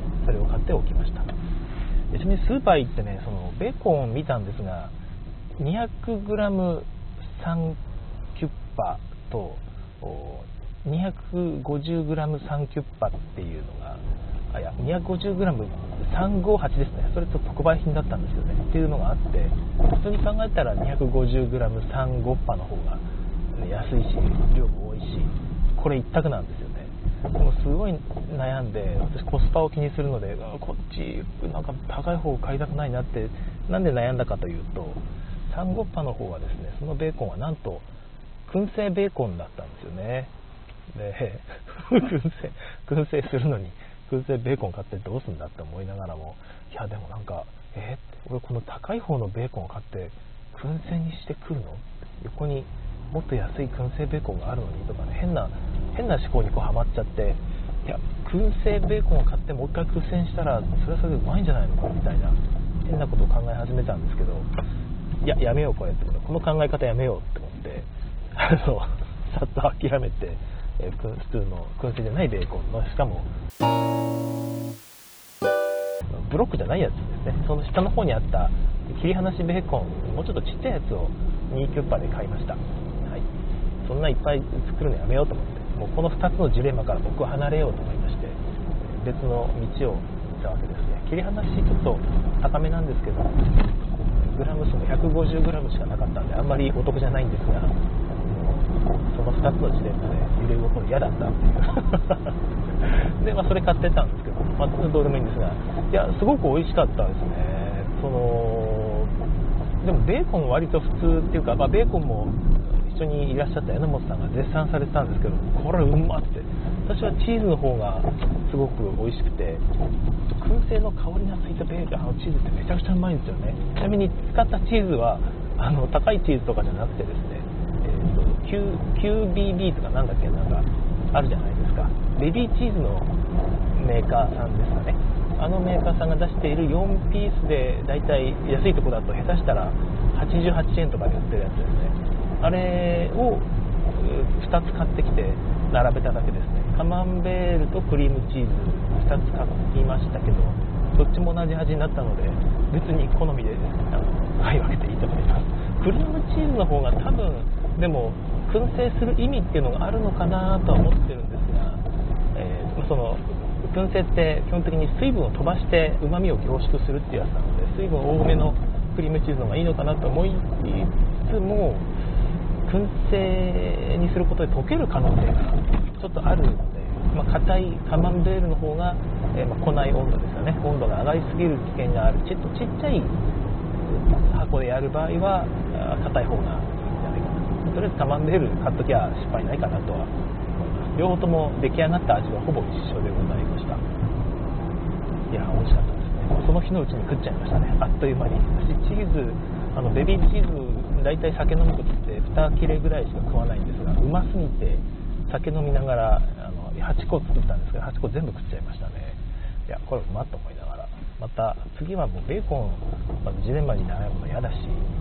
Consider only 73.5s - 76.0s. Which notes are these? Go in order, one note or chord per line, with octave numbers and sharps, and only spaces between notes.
A#2 C#4 E4 G#5 A#5
G4 B4 D5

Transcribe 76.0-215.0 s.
ブロックじゃないやつですね。その下の方にあった切り離しベーコンもうちょっとちっちゃいやつを 2キュッパで買いました、そんないっぱい 作るのやめようと思ってもうこの2つのジレンマから僕は離れようと思いまして 別の道を行ったわけですね。切り離しちょっと高めなんですけど グラム数も 150g しかなかったんであんまりお得じゃないんですが その2つの時点がね揺れ動くの嫌だったっていう。で、まあ、それ買ってたんですけど、まあ、どうでもいいんですがいやすごく美味しかったですね。そのでもベーコン割と普通っていうか、まあ、ベーコンも一緒にいらっしゃった榎本さんが絶賛されてたんですけどこれうまって。私はチーズの方がすごく美味しくて燻製の香りがついたベーあのチーズってめちゃくちゃうまいんですよね。ちなみに使ったチーズはあの高いチーズとかじゃなくてですね、えーと、QBB とかなんだっけなんか あるじゃないですか。ベビーチーズのメーカーさんですかね。あのメーカーさんが出している4ピースでだいたい安いとこだと下手したら 88円とかで売ってるやつですね。あれを 2つ買ってきて 並べただけですね。カマンベールとクリームチーズ 2つ買 いましたけどどっちも同じ味になったので別に好みであの買い分けていいと思います。クリームチーズの方が多分でも燻製する意味っていうのがあるのかなとは思ってるんですが、えー、その燻製って基本的に水分を飛ばしてうまみを凝縮するっていうやつなので水分多めのクリームチーズの方がいいのかなと思いつつも燻製にすることで溶ける可能性がちょっとあるので、まあ、硬いカマンベールの方が、えー、まあ、庫内温度ですよね。温度が上がりすぎる危険があるちょっとちっちゃい箱でやる場合は硬い方がいいんじゃないかな。とりあえずカマンベール買っときゃ失敗ないかなとは思います。両方とも出来上がった味はほぼ一緒でございました。いや美味しかったですね。その日のうちに食っちゃいましたね。あっという間に。私チーズ あのベビーチーズ大体酒飲む時って2切れぐらいしか食わないんですがうますぎて 酒飲みながらあの8個作ったんですけど8個全部食っちゃいましたね。いやこれうまっと思いながら。また次はもうベーコンまず事前までに習うの嫌だし